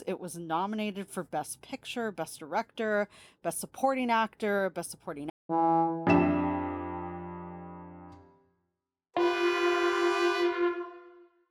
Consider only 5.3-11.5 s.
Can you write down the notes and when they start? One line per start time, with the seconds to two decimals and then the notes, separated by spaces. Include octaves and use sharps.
5.50 E3
6.07 F2 D4 G4 E5 E7
9.16 F4 G4 B4